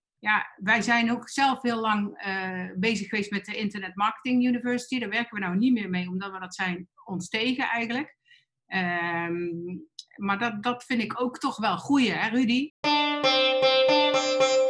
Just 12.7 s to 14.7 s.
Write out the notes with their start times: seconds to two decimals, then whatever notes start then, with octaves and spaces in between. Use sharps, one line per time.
12.84 D4
13.24 C4
13.62 C4
13.88 D4
14.14 C4
14.40 C4